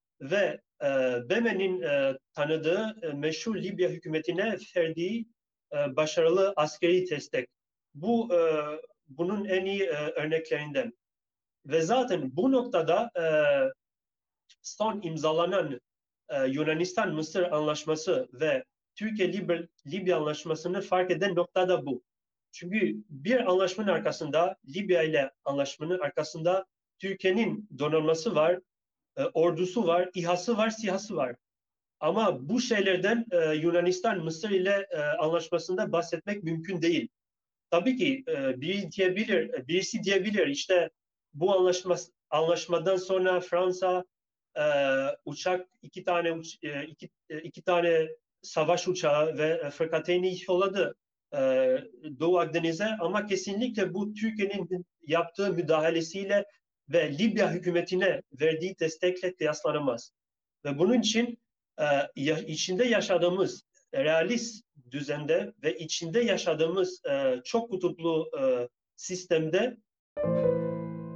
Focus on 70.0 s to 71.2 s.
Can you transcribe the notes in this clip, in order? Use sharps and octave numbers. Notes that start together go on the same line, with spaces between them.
D5
A2 E3 C5
B4